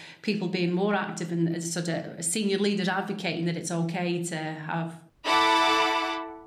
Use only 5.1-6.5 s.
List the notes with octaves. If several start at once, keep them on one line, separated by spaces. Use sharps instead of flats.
E4 A4 F#5 B5 D6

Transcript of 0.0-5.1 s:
people being more active and sort of senior leaders advocating that it's okay to have,